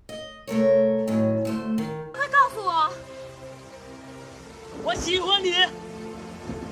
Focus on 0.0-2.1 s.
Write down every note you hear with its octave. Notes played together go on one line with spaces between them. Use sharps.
D#5
C3 A3 A#4 C#5
A2 D#3 F#3 C#4
D2 A3 C5
D#3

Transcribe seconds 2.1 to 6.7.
快告诉我！我喜欢你。